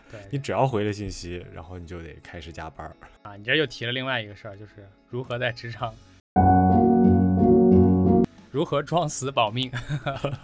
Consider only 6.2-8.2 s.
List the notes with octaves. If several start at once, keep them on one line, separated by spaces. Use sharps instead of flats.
F#2 F#5
F#3 A#3
F#2
F#3 A#3
F#2
F#3 A#3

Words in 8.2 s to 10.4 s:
如何装死保命。